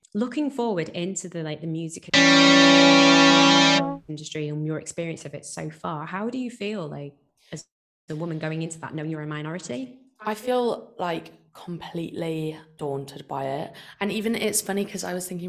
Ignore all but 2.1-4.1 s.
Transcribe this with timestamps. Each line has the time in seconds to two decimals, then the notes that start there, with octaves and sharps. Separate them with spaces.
2.14 E3 G3 C#4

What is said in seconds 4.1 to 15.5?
industry and your experience of it so far how do you feel like as a woman going into that knowing you're a minority i feel like completely daunted by it. And even it's funny because I was thinking